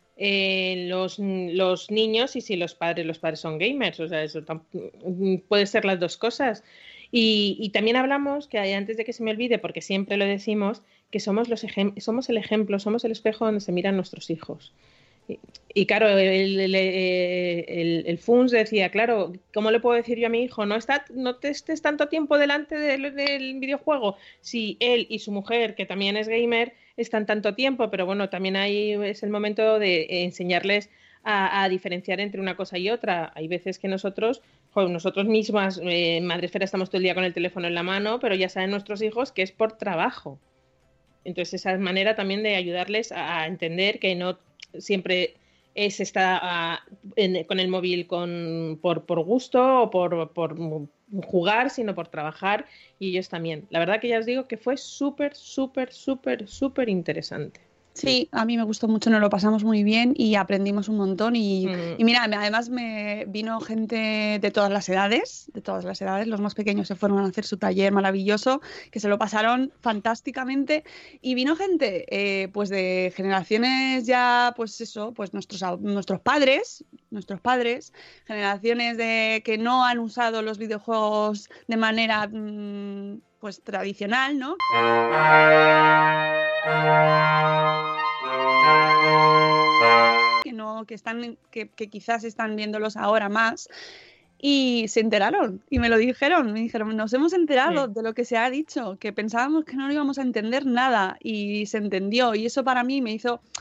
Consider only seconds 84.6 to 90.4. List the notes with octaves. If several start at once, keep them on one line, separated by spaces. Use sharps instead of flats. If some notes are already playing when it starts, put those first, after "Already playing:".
Already playing: C6
A#2
D#3
F5
D#5
F5
D#5
G#5
D#3 F5
C6
D#6
C6
D#6
A#5
C6
C3 D#6
C6
A#5
C6
D#3
D#3
A#2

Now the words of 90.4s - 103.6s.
Que no, que están, que, quizás están viéndolos ahora más. Y se enteraron y me lo dijeron, me dijeron, nos hemos enterado de lo que se ha dicho, que pensábamos que no íbamos a entender nada y se entendió. Y eso para mí me hizo,